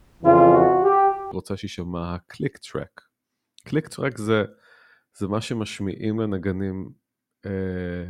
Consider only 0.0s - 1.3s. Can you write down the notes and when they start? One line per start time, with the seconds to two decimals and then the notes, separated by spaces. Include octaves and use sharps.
0.24 F2 C#3 E3 F4
0.54 F#4
0.84 G4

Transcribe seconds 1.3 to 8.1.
רוצה שיישמע ה click track. click track זה, זה מה שמשמיעים לנגנים, אה,